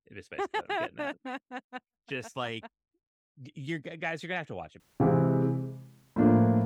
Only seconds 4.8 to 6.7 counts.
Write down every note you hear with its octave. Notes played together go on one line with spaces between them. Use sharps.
C3 E3 G#3
A2 F3 A#3 D4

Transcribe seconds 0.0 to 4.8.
It's basically I'm getting at. Just like you're guys, you're gonna have to watch it.